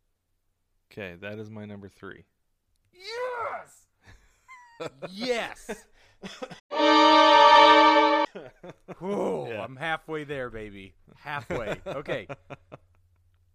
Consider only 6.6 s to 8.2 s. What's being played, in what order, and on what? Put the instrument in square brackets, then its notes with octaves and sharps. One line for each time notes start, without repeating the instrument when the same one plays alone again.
[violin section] D#4 A4 D5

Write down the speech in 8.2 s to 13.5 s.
Whew, Yeah. I'm halfway there, baby. Halfway. Okay.